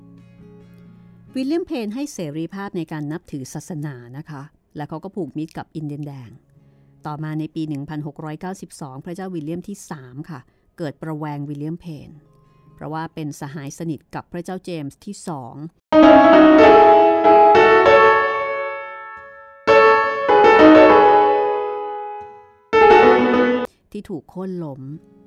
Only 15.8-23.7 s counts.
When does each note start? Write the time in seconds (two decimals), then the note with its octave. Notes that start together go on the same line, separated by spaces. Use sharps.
15.92 D#4
16.03 C#4 E4
16.24 E4
16.33 D#4 F#4
16.58 A4
16.63 E4 G#4
17.24 E4 G#4
17.55 F#4 A4
17.86 A4 C#5
19.67 A4 C#5
20.29 G#4 B4
20.44 F#4 A4
20.59 D#4 F#4
20.75 A4 C#5
20.89 G#4 B4
22.73 A4
22.81 G#4
22.90 F#4 A4
23.03 B3
23.18 B3
23.34 B3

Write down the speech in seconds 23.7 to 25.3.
ที่ถูกโค่นล้ม